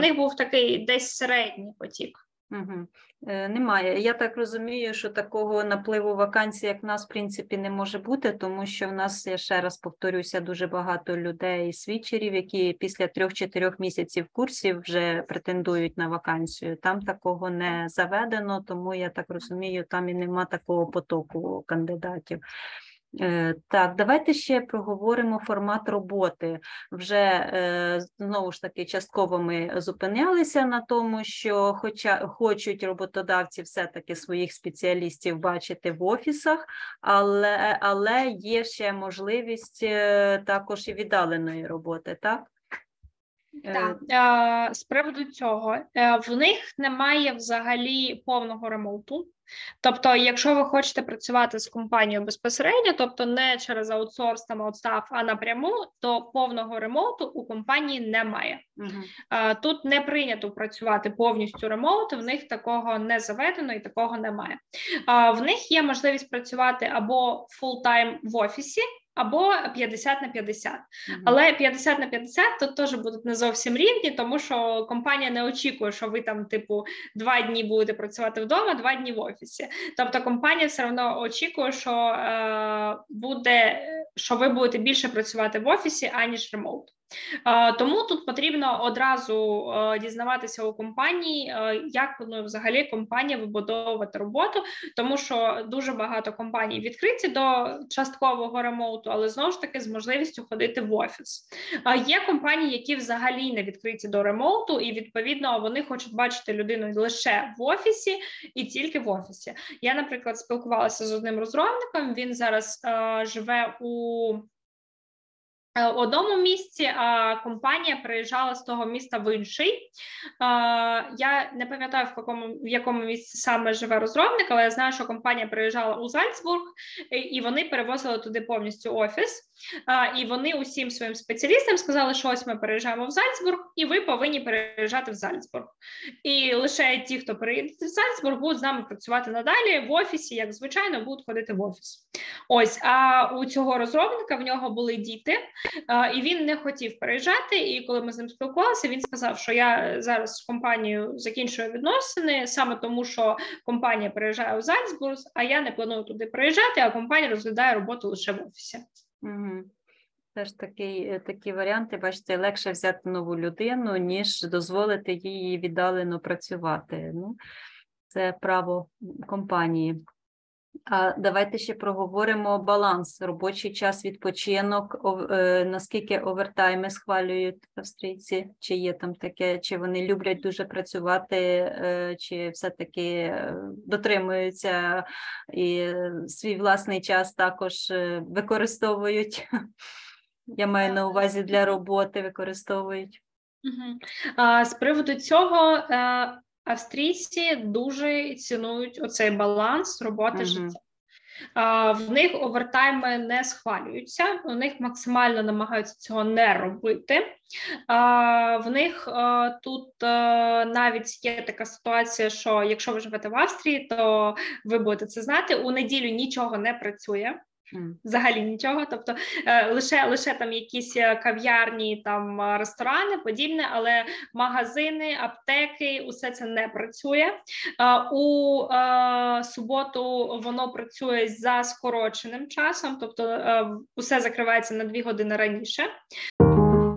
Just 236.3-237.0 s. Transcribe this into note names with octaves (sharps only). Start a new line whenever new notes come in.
D#2 A#4
G#3 G#4
G#3 G#4